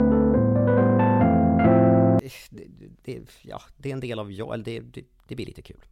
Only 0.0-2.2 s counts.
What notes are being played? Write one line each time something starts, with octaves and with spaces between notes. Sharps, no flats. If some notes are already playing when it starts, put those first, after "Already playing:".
Already playing: D2 D3 A3 C4 B4
A4
A2 G3 B3 C5
D5
B4
A2 G3 B3 C5
A5
F2 E3 A3 C4 F5
F5
A2 F3 C4 E5